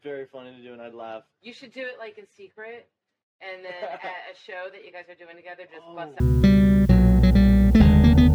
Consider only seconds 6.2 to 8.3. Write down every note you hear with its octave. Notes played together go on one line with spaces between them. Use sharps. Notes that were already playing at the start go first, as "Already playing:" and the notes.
Already playing: C#2 B2
G3
B1 A#2 F#3
F#3
G3
A3
F1 D#2 D3 G#3
A#3
B3